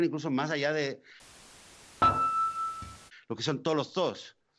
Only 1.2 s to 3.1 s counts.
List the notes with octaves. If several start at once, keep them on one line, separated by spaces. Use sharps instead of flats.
E6